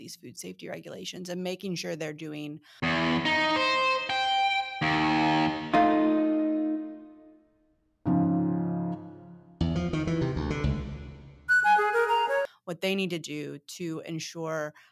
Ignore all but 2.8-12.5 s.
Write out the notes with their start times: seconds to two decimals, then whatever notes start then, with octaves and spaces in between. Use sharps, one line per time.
2.83 E2
3.25 D#4
3.56 C5
4.10 G5
4.82 D#2
5.74 A3 D#4 F4
8.06 G#2 C#3 F3
9.61 E2
9.75 F3
9.93 D#3
10.07 E3
10.21 C3
10.36 D2
10.50 D3
10.64 C#2
11.49 F#6
11.64 G#5
11.78 G#4
11.93 A#4
12.08 A#5
12.29 C#5